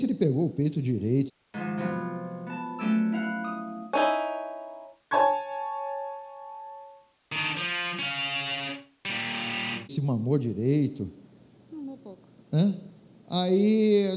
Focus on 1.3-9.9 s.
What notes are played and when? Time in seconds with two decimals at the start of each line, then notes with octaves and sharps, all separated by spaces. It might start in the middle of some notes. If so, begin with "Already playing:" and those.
1.54 G#2 D#3 F3
1.77 C3 F3 F#3 B3
2.47 B3 A5
2.79 F#3 A3 C#4 D5 E6
3.12 E4 F5 F#5
3.44 D#6
3.93 C#4 D#4 E4
5.11 C#5 G#5 A5 C#6 G#6
7.32 D#3 D4
7.57 F3
7.99 C#4 F5
9.05 A#2 G3